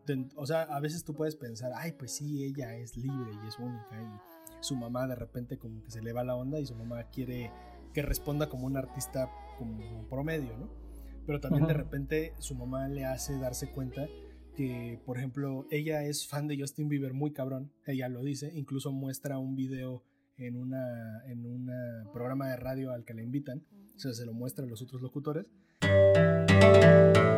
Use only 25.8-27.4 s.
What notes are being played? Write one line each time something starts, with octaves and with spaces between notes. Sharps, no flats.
G2 G3
E3
G2 G3
A3
G3
E3
A2